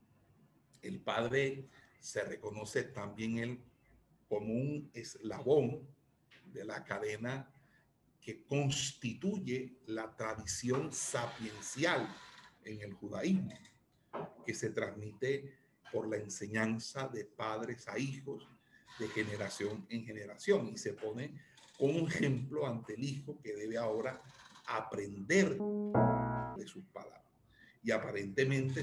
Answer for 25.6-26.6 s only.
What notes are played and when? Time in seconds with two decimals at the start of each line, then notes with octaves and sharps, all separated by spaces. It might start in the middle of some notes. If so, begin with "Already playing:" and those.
Already playing: G#3
25.94 B1 B2 A3 E4